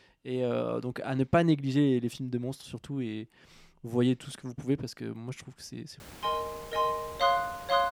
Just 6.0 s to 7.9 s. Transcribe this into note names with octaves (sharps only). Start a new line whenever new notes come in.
A#4 D#5 G#5 C6
A#4 D#5 G#5 C6
C#5 F5 C6 D#6 F#6
C#5 F5 C6 D#6 F#6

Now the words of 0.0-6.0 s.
Et euh, donc, à ne pas négliger les films de monstres, surtout, et vous voyez tout ce que vous pouvez, parce que moi, je trouve que c'est c'est